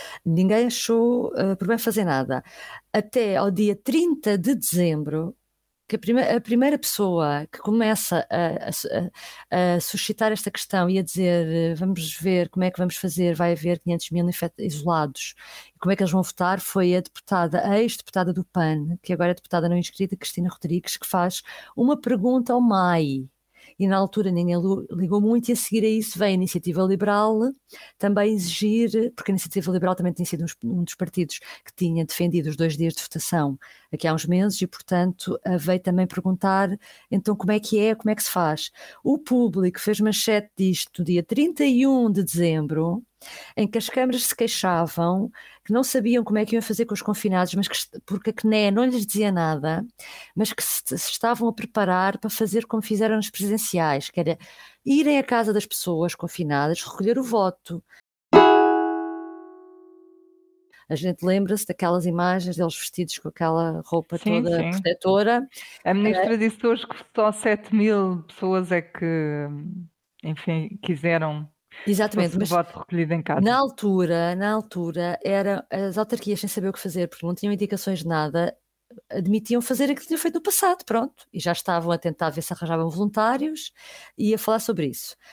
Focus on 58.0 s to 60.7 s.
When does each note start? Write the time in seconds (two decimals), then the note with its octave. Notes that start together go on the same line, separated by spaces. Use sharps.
58.33 E4 F#4 G#4